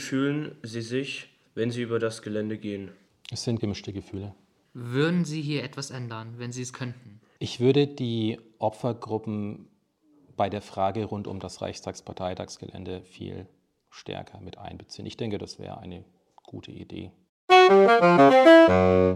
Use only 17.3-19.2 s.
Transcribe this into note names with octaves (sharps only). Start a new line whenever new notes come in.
F#4
G3
A#3
F3
C#3
C4
E4
F#2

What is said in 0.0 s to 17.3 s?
fühlen Sie sich, wenn Sie über das Gelände gehen? Es sind gemischte Gefühle. Würden Sie hier etwas ändern, wenn Sie es könnten? Ich würde die Opfergruppen bei der Frage rund um das Reichstagsparteitagsgelände viel stärker mit einbeziehen. Ich denke, das wäre eine gute Idee.